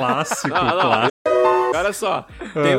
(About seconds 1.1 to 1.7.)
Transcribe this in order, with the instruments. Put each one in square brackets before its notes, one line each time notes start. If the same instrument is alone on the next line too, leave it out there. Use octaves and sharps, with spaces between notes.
[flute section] F#4 [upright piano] B4 D#5
[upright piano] A5 C6
[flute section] B4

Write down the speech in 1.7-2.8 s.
E olha só, tem ah.